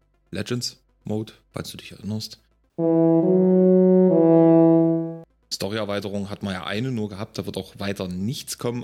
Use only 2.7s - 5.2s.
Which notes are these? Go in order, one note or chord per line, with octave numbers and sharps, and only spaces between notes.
E3
F#3
E3